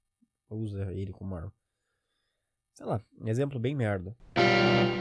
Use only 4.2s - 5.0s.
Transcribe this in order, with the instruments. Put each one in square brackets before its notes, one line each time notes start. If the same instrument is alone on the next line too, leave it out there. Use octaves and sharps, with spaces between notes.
[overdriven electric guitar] B1 G3 [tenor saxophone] F4